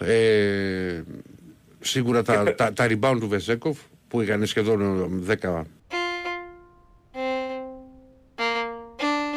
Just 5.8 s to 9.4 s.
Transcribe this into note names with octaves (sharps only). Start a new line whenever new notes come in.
F4
C4
A#3
D4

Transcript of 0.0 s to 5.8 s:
Ε, σίγουρα τα, τα, τα rebound του Βεζέκοφ που είχαν σχεδόν 10